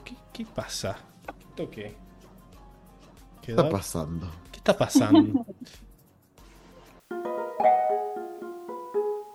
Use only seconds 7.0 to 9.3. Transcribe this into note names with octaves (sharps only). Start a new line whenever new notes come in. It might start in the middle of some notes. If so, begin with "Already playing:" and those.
F4
B4 D#5
A#4
G#5
B4 D#5 F#5
G#4
F4
F4
B4
G#4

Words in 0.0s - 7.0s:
¿qué, qué pasa? ¿Esto qué? ¿Qué ¿Quedó? está pasando? ¿Qué está pasando?